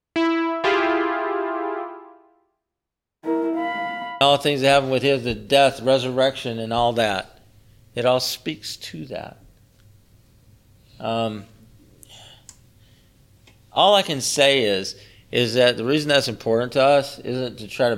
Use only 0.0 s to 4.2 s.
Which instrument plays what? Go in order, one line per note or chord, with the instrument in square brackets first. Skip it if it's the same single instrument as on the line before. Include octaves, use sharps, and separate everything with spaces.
[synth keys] E4
E4 F4 G4 G#4
[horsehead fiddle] E4 A#4
F5 B5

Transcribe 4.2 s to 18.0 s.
all the things that happen with his, the death, resurrection, and all that. It all speaks to that. Um, all I can say is, is that the reason that's important to us isn't to try to